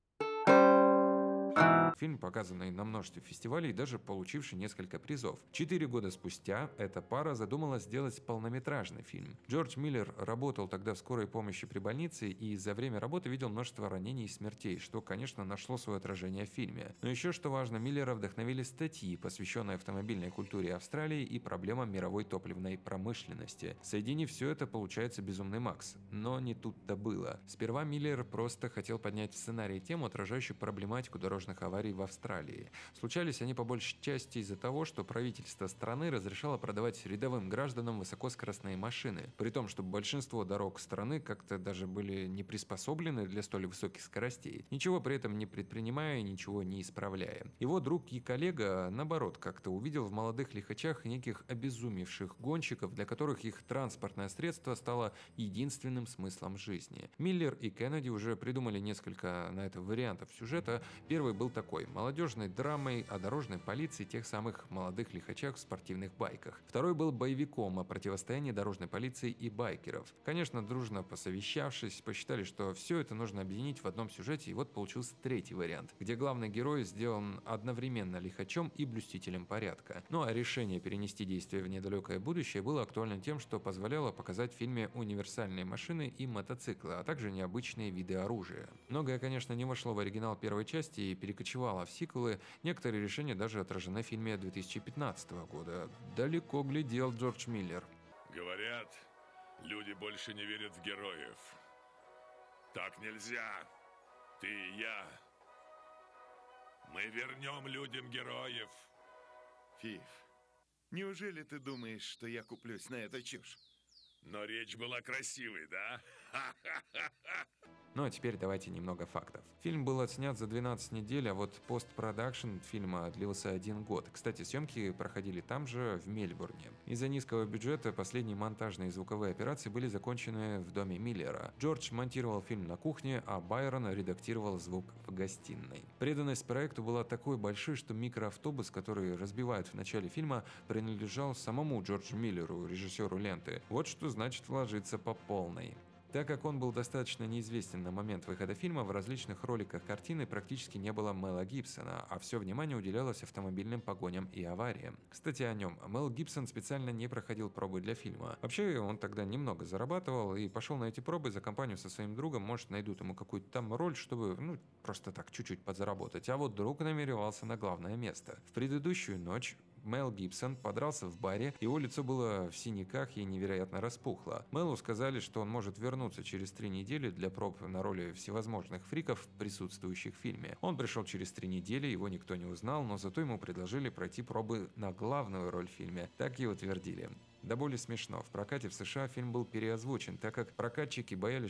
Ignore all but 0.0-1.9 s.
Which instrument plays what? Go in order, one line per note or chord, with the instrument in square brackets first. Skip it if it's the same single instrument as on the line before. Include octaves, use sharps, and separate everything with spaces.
[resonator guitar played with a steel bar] A4
[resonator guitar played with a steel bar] G3 C5 [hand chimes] C#4 D5
[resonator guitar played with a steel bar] G#2 B2 E3 [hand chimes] E6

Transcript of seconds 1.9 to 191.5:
фильм, показанный на множестве фестивалей и даже получивший несколько призов. Четыре года спустя эта пара задумала сделать полнометражный фильм. Джордж Миллер работал тогда в скорой помощи при больнице и за время работы видел множество ранений и смертей, что, конечно, нашло свое отражение в фильме. Но еще что важно, Миллера вдохновили статьи, посвященные автомобильной культуре Австралии и проблемам мировой топливной промышленности. Соединив все это, получается «Безумный Макс». Но не тут-то было. Сперва Миллер просто хотел поднять в сценарии тему, отражающую проблематику дорожных аварий в Австралии. Случались они по большей части из-за того, что правительство страны разрешало продавать рядовым гражданам высокоскоростные машины, при том, что большинство дорог страны как-то даже были не приспособлены для столь высоких скоростей. Ничего при этом не предпринимали предпринимая, ничего не исправляя. Его друг и коллега, наоборот, как-то увидел в молодых лихачах неких обезумевших гонщиков, для которых их транспортное средство стало единственным смыслом жизни. Миллер и Кеннеди уже придумали несколько на это вариантов сюжета. Первый был такой– молодежной драмой о дорожной полиции тех самых молодых лихачах в спортивных байках. Второй был боевиком о противостоянии дорожной полиции и байкеров. Конечно, дружно посовещавшись, посчитали, что все это нужно объединить в одном сюжете, и вот получился третий вариант вариант, где главный герой сделан одновременно лихачом и блюстителем порядка. Ну а решение перенести действие в недалекое будущее было актуально тем, что позволяло показать в фильме универсальные машины и мотоциклы, а также необычные виды оружия. Многое, конечно, не вошло в оригинал первой части и перекочевало в сиквелы, некоторые решения даже отражены в фильме 2015 года. Далеко глядел Джордж Миллер. Говорят, люди больше не верят в героев. Так нельзя. Ты и я мы вернем людям героев. Фиф, неужели ты думаешь, что я куплюсь на эту чушь? Но речь была красивой, да? Ну а теперь давайте немного фактов. Фильм был отснят за 12 недель, а вот постпродакшн фильма длился один год. Кстати, съемки проходили там же, в Мельбурне. Из-за низкого бюджета последние монтажные и звуковые операции были закончены в доме Миллера. Джордж монтировал фильм на кухне, а Байрон редактировал звук в гостиной. Преданность проекту была такой большой, что микроавтобус, который разбивают в начале фильма, принадлежал самому Джорджу Миллеру, режиссеру ленты. Вот что значит вложиться по полной. Так как он был достаточно неизвестен на момент выхода фильма, в различных роликах картины практически не было Мела Гибсона, а все внимание уделялось автомобильным погоням и авариям. Кстати, о нем. Мел Гибсон специально не проходил пробы для фильма. Вообще, он тогда немного зарабатывал и пошел на эти пробы за компанию со своим другом, может, найдут ему какую-то там роль, чтобы, ну, просто так чуть-чуть подзаработать. А вот друг намеревался на главное место. В предыдущую ночь Мел Гибсон подрался в баре, его лицо было в синяках и невероятно распухло. Мелу сказали, что он может вернуться через три недели для проб на роли всевозможных фриков, присутствующих в фильме. Он пришел через три недели, его никто не узнал, но зато ему предложили пройти пробы на главную роль в фильме. Так его твердили. Да более смешно. В прокате в США фильм был переозвучен, так как прокатчики боялись,